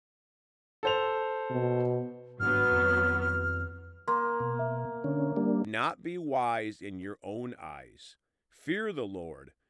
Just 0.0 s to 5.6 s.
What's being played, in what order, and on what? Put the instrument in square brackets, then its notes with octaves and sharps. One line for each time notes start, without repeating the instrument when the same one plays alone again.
[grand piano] A4 C5 F7
[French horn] B2
[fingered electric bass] G1 G#2 D4 [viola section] F#3 B3 [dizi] F6
[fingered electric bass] F2 D#3
[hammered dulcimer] A#3 [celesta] C6
[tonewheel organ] B2
[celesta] E5
[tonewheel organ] D3 C#4
G3 A#3 D4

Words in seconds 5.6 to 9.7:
not be wise in your own eyes. Fear the Lord